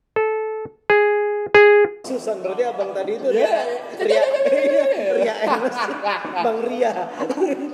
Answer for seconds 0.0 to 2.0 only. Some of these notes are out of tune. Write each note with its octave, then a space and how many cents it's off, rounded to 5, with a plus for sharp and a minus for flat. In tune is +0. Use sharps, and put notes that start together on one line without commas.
A4 -15
G#4 +0
G#4 -5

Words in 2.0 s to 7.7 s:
Susan berarti abang tadi itu Iya. dia Ria Ria Enes Bang Ria